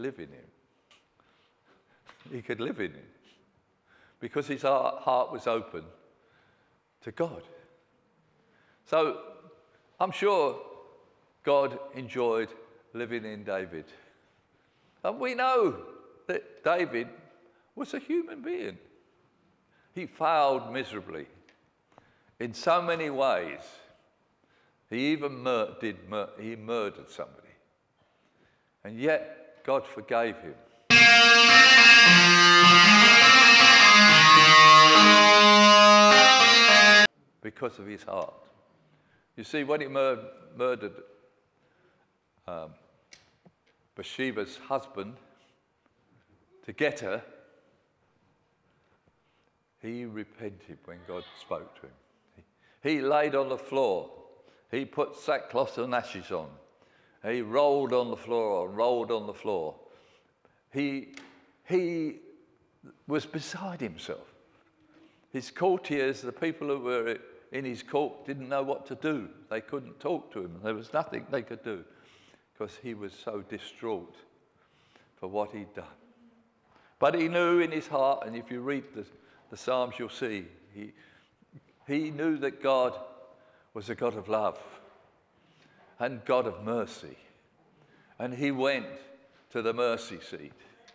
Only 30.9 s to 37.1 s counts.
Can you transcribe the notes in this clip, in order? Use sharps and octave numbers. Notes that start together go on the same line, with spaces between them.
A#3
C4
A#3
F3
F3
G#3
A#3
C4
A#3
C4
A#3
G#3
D#3
D#3
G#3
C4
A#3
G#3